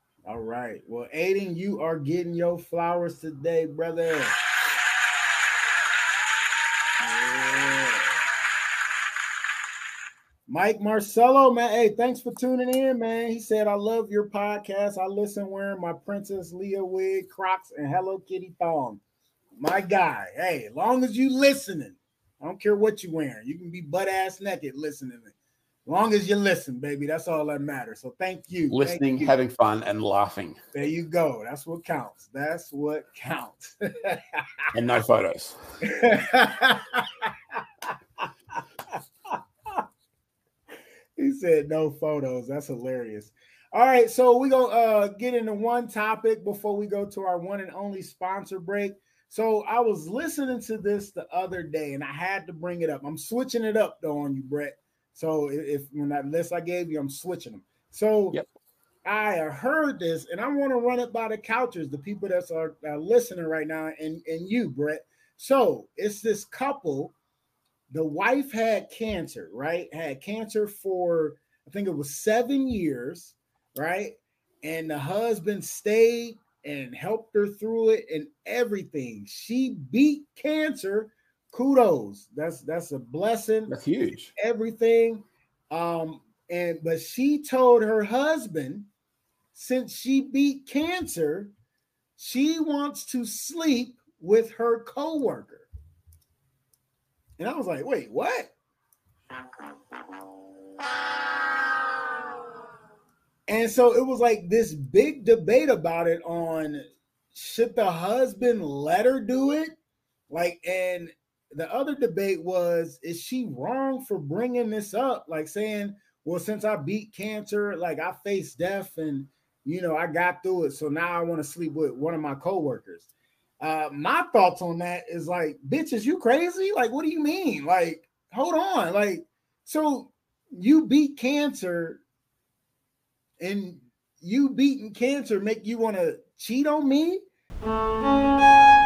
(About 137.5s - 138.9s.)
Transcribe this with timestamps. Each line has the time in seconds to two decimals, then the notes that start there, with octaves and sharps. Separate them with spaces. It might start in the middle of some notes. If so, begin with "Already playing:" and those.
137.62 A3
138.02 C#4
138.39 G#5